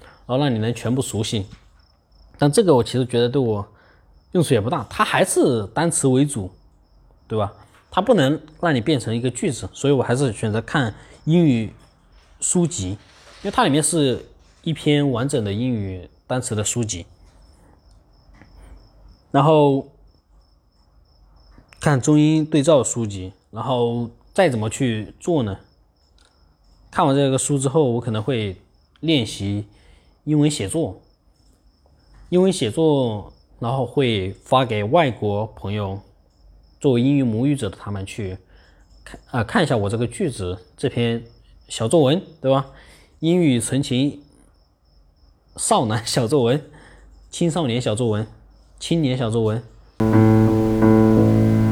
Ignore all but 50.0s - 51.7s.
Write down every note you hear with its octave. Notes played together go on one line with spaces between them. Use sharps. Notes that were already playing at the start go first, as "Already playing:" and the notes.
Already playing: A2
A2
A2
A2
A1